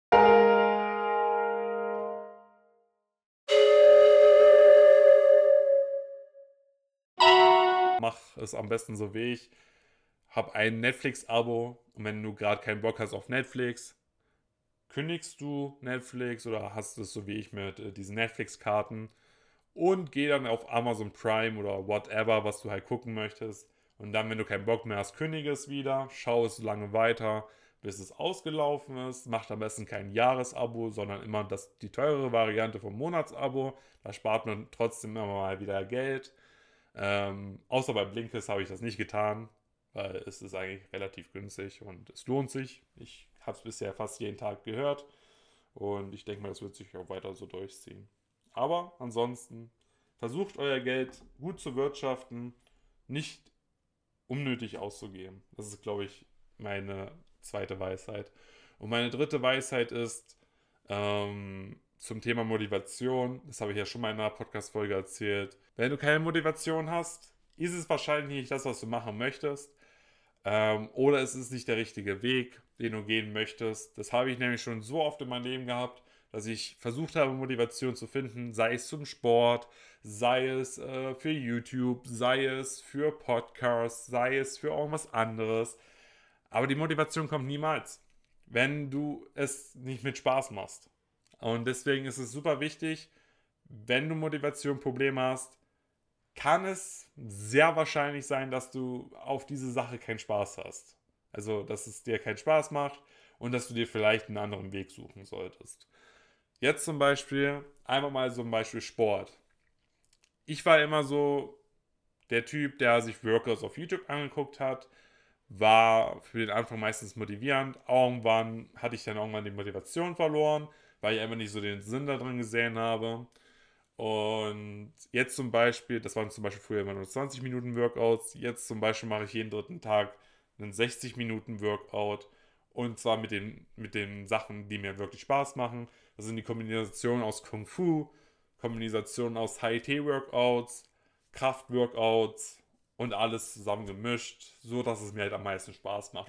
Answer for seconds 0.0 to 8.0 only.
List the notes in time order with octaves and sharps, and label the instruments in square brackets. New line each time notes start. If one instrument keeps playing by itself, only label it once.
[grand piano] G#3 A#4 F5 G#5
[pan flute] G#4 [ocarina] C#5 [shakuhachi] D5
[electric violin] F#4 [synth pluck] E5 A#5 B5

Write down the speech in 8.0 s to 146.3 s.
Mach es am besten so wie ich. Hab ein Netflix-Abo. Und wenn du gerade keinen Bock hast auf Netflix, kündigst du Netflix oder hast es so wie ich mit äh, diesen Netflix-Karten und geh dann auf Amazon Prime oder whatever, was du halt gucken möchtest. Und dann, wenn du keinen Bock mehr hast, kündige es wieder, schau es so lange weiter, bis es ausgelaufen ist. Macht am besten kein Jahresabo, sondern immer das, die teurere Variante vom Monatsabo. Da spart man trotzdem immer mal wieder Geld. Ähm, außer bei Blinkist habe ich das nicht getan, weil es ist eigentlich relativ günstig und es lohnt sich. Ich habe es bisher fast jeden Tag gehört und ich denke mal, das wird sich auch weiter so durchziehen. Aber ansonsten versucht euer Geld gut zu wirtschaften, nicht unnötig auszugeben. Das ist, glaube ich, meine zweite Weisheit. Und meine dritte Weisheit ist ähm, zum Thema Motivation. Das habe ich ja schon mal in einer Podcast-Folge erzählt. Wenn du keine Motivation hast, ist es wahrscheinlich nicht das, was du machen möchtest. Ähm, oder es ist nicht der richtige Weg, den du gehen möchtest. Das habe ich nämlich schon so oft in meinem Leben gehabt dass ich versucht habe, Motivation zu finden, sei es zum Sport, sei es äh, für YouTube, sei es für Podcasts, sei es für irgendwas anderes. Aber die Motivation kommt niemals, wenn du es nicht mit Spaß machst. Und deswegen ist es super wichtig, wenn du Motivation Probleme hast, kann es sehr wahrscheinlich sein, dass du auf diese Sache keinen Spaß hast. Also, dass es dir keinen Spaß macht und dass du dir vielleicht einen anderen Weg suchen solltest. Jetzt zum Beispiel, einfach mal ein Beispiel Sport. Ich war immer so der Typ, der sich Workouts auf YouTube angeguckt hat, war für den Anfang meistens motivierend. Irgendwann hatte ich dann irgendwann die Motivation verloren, weil ich einfach nicht so den Sinn darin gesehen habe. Und jetzt zum Beispiel, das waren zum Beispiel früher immer nur 20 Minuten Workouts, jetzt zum Beispiel mache ich jeden dritten Tag einen 60 Minuten Workout und zwar mit den, mit den Sachen, die mir wirklich Spaß machen. Das sind die Kombinationen aus Kung Fu, Kombinationen aus High-T-Workouts, Kraft-Workouts und alles zusammen gemischt, so dass es mir halt am meisten Spaß macht.